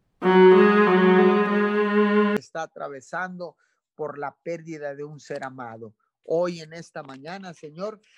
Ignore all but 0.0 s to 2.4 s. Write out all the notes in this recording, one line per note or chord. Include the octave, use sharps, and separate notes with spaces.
F#3
G#3
F#3
G#3
G#3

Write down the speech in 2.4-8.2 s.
está atravesando por la pérdida de un ser amado hoy en esta mañana, Señor.